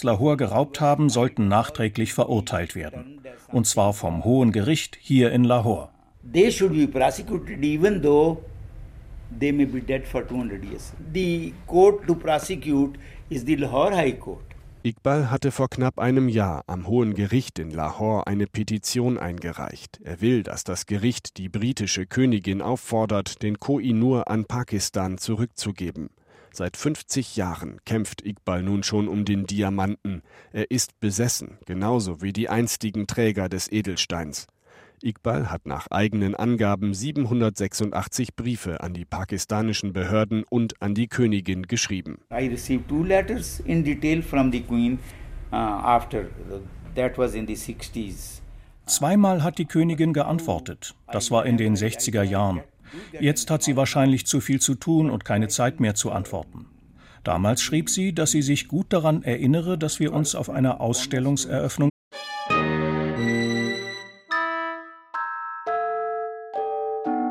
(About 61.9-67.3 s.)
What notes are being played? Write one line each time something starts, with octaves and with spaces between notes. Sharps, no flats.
D5 G#5
D#2 D#3 F#3 D#5
A#2 G3 B6
E4 D#6 A6
A#5 C6 E6 G6 G#6
A4 F5 E6 G#6
A4 D5 G5
B3 D4 D#4 F#5 G5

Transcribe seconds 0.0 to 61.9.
Lahore geraubt haben, sollten nachträglich verurteilt werden. Und zwar vom Hohen Gericht hier in Lahore. They should be prosecuted even though they may be dead for 200 years. The court to prosecute is the Lahore High Court. Iqbal hatte vor knapp einem Jahr am Hohen Gericht in Lahore eine Petition eingereicht. Er will, dass das Gericht die britische Königin auffordert, den Koh-i-Noor an Pakistan zurückzugeben. Seit 50 Jahren kämpft Iqbal nun schon um den Diamanten. Er ist besessen, genauso wie die einstigen Träger des Edelsteins. Iqbal hat nach eigenen Angaben 786 Briefe an die pakistanischen Behörden und an die Königin geschrieben. I received two letters in detail from the Queen uh, after that was in the 60s. Zweimal hat die Königin geantwortet. Das war in den 60er Jahren. Jetzt hat sie wahrscheinlich zu viel zu tun und keine Zeit mehr zu antworten. Damals schrieb sie, dass sie sich gut daran erinnere, dass wir uns auf einer Ausstellungseröffnung